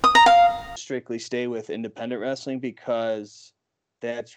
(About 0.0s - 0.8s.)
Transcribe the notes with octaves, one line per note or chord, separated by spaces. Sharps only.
D#6
A#5
F5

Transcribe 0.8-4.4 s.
strictly stay with independent wrestling because that's